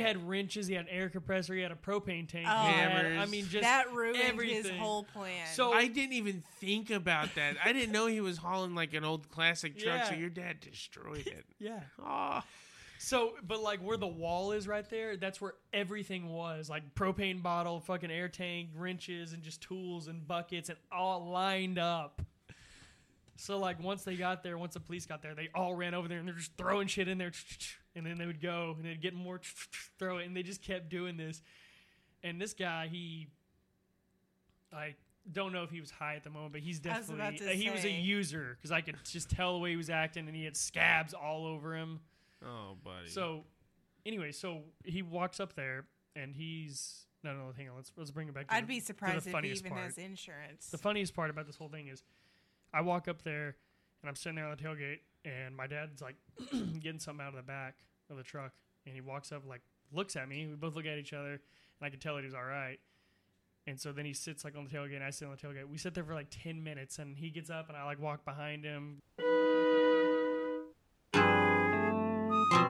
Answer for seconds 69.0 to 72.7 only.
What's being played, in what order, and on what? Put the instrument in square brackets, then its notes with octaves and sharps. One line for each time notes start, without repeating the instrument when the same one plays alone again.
[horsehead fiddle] D#4 B4
[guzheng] G2 F3 C4 [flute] G#4 [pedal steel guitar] B4
[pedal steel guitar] A3
[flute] D#6
[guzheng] B2 C4 C6 [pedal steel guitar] F3